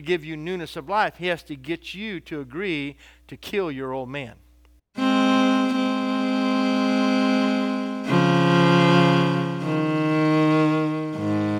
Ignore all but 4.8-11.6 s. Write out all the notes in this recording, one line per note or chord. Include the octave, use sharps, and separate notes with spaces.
G#3 C4
G#3 C4
C#3 F3
D#3
G#2